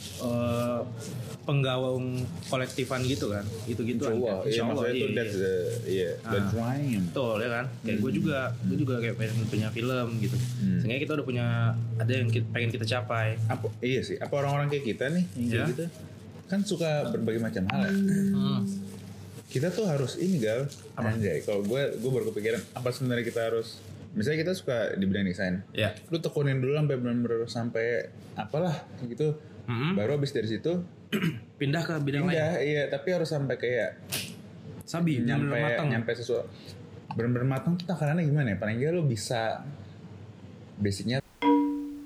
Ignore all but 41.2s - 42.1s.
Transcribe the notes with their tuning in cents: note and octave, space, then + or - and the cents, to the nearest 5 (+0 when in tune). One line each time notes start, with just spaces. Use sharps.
D4 -25 A#4 +20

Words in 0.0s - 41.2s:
eh, penggawaung kolektifan gitu kan itu gitu Insya Allah, iya, maksudnya itu that's the, iya, that's Ah. why. betul ya kan kayak gue juga gue juga kayak pengen punya film gitu Hmm. sehingga kita udah punya ada yang ki- pengen kita capai Apa, iya sih, apa orang-orang kayak kita nih, yang kayak Ya. gitu, kan suka berbagai macam hal ya. Hmm. Kita tuh harus ini gal, anjay. Kalau gue, gue baru kepikiran, apa sebenarnya kita harus, misalnya kita suka di bidang desain, ya lu tekunin dulu sampai benar-benar sampai apalah gitu, Mm-mm. baru habis dari situ pindah ke bidang lain pindah, iya. Tapi harus sampai kayak sabi nyampe matang nyampe sesuatu benar-benar matang tuh takarannya gimana ya? Paling nggak lu bisa basicnya